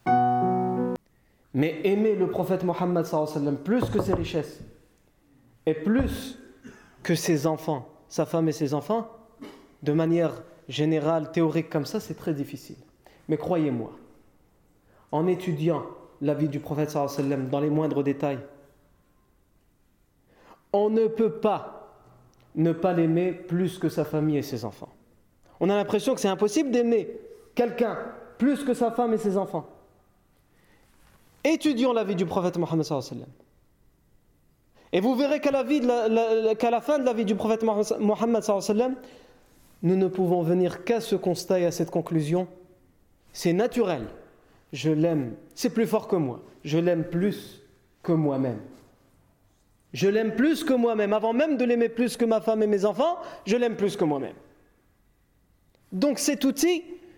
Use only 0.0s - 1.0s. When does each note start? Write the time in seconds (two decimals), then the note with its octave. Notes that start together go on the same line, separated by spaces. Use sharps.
0.06 B2 F#5
0.42 F#3
0.76 B3